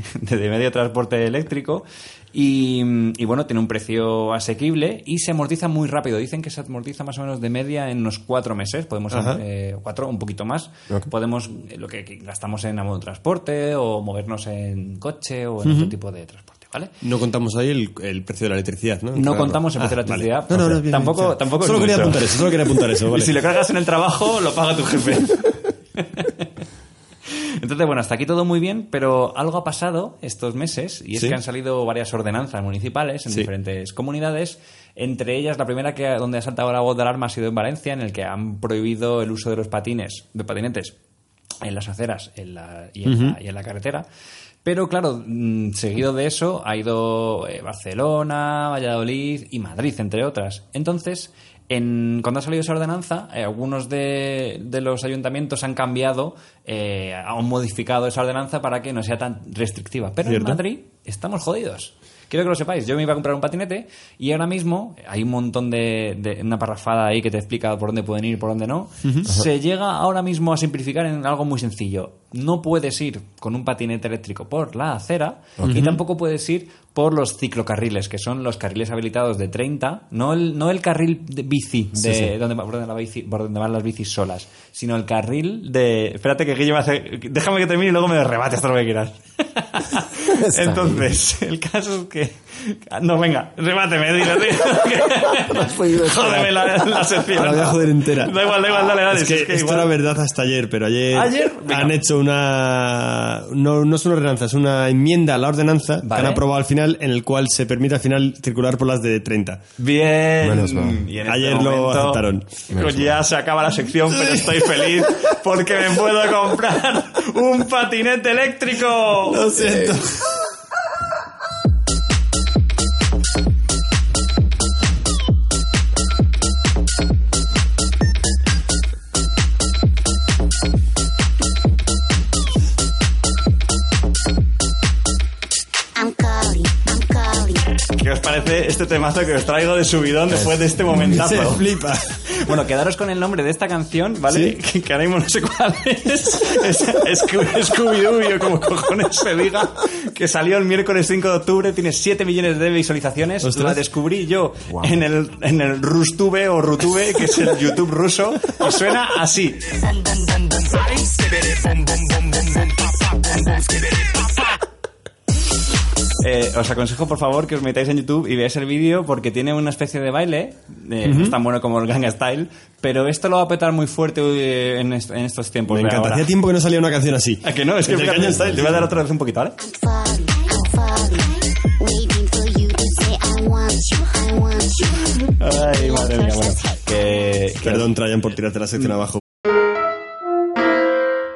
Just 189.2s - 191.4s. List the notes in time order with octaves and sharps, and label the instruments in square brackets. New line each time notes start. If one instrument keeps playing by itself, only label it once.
[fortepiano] G#3 A#4
E5
[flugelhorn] F4
[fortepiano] A#3 E4 [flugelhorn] C5